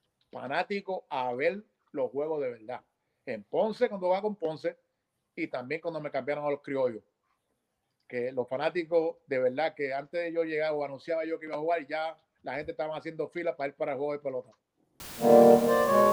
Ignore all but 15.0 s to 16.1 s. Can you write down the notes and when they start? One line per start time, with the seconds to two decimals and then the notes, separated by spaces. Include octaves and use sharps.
15.20 A#2 D3 D#3 G3 A#3 B3
15.67 C5 D5
15.87 B2 G#3 C#5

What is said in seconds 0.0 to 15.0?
fanáticos a ver los juegos de verdad. En Ponce, cuando va con Ponce, y también cuando me cambiaron a los criollos. Que los fanáticos, de verdad, que antes de yo llegar o anunciaba yo que iba a jugar, ya la gente estaba haciendo fila para ir para el de pelota.